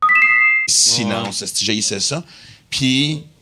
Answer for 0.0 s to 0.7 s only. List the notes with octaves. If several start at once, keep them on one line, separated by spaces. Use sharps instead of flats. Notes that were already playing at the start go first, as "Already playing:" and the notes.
D#6
B6
E7
C7